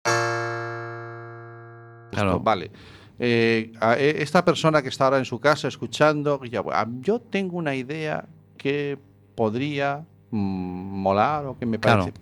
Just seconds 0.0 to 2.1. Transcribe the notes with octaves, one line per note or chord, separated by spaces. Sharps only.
A#2 A4 C#6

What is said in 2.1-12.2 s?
Claro. Vale. Eh, a- eh, esta persona que está ahora en su casa escuchando, ya, bueno, yo tengo una idea que podría molar o que me parece, Claro.